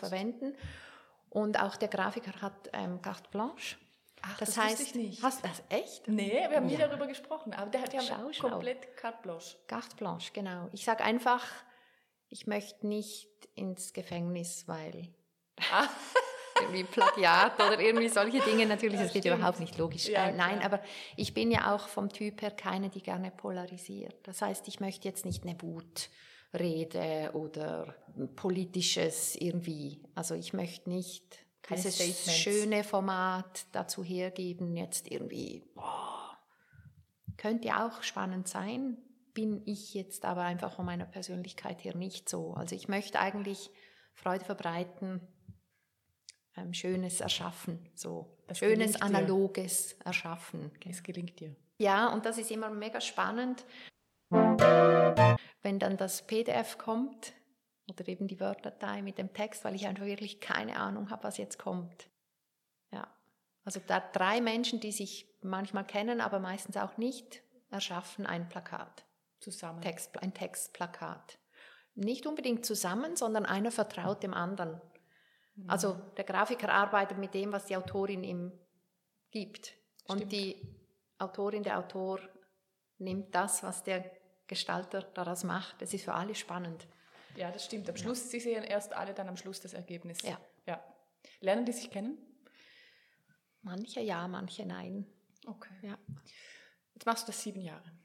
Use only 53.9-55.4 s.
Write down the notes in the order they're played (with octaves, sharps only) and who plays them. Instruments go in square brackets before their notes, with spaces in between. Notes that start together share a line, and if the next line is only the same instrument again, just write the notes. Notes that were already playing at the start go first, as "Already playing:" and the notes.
[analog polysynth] F3 A3 C4
[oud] E3 B3 [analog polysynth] F4 D5 D#5
[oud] A#2 F#3 [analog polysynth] D#5 A5